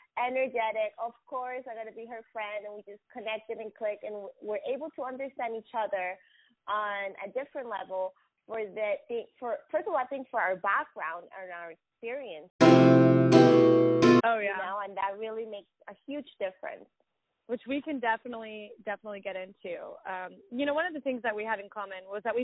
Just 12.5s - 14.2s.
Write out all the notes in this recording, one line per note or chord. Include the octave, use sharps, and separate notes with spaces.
C3 F3 A3 C4 E4
B2 A3 E4 G4
B2 B3 F4 A4